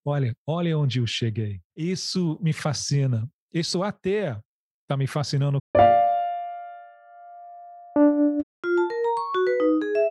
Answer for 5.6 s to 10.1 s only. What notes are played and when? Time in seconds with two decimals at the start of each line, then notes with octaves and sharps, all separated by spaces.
5.75 D5 F5
7.96 D4
8.64 F4
8.77 A5
8.90 A#4
9.04 A#5
9.17 C#6
9.34 F#4
9.47 B4
9.60 D#4
9.82 G#4
9.95 E5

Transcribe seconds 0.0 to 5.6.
olha, olha onde eu cheguei. Isso me fascina. Isso até está me fascinando